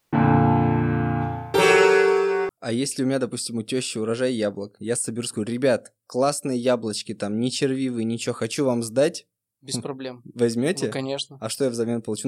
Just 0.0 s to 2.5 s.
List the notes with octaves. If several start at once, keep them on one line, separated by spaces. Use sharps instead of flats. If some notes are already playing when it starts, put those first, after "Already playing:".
F2 A#2 D3
F#3 G4 A4 A#4